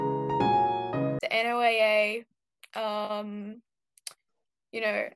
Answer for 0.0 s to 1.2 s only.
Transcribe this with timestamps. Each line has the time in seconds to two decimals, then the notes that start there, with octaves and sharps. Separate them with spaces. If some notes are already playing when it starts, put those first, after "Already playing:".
Already playing: C#3 E3 G#3 A#5
0.29 A#5
0.40 A#2 F#3 G#5
0.93 C#3 E3 G#3 D#5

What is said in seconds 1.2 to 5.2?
the NOAA, um, you know,